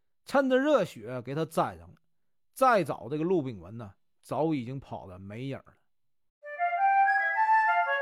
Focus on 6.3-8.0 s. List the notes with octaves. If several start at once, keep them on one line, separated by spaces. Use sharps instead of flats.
D5
F5
G5
G#6
E5
A5
F5
C#5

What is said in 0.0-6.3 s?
趁着热血给他粘上了。再找这个陆炳文呢，早已经跑得没影了。